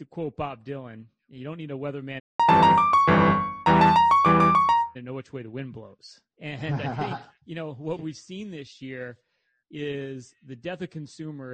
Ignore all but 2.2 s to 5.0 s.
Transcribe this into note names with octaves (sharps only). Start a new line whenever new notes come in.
A#5
G1 F2 E3 G3 A5
A#5
D6
C#6
G1 F2 E3 G3
E2 E3 G3 A#5
A5
A#5
C#6
E2 E3 G3 D6
D6
C#6
A#5